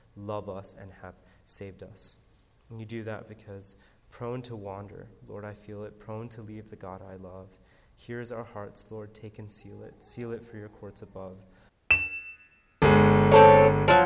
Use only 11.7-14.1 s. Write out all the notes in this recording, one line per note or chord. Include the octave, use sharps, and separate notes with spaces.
E7
G1 G#3
C4 A4 C#5
F3 F#3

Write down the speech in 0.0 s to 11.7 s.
love us and have saved us. And you do that because, prone to wander, Lord, I feel it, prone to leave the God I love. Here's our hearts, Lord, take and seal it. Seal it for your courts above.